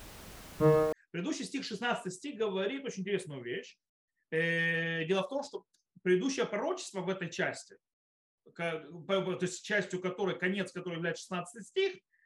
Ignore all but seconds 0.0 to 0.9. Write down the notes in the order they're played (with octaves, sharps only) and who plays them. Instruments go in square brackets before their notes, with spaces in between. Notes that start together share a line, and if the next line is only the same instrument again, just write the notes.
[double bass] D#3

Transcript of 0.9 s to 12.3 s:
Предыдущий стих, 16 стих, говорит очень интересную вещь. Э, дело в том, что предыдущее пророчество в этой части, то есть частью которой, конец которой является 16 стих,